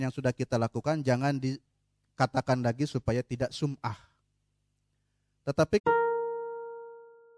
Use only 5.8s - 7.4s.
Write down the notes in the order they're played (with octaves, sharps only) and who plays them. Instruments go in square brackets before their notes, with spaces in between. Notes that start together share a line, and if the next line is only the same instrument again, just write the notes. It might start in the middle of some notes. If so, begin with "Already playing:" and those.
[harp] A#4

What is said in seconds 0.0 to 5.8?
yang sudah kita lakukan jangan dikatakan lagi supaya tidak sum'ah. Tetapi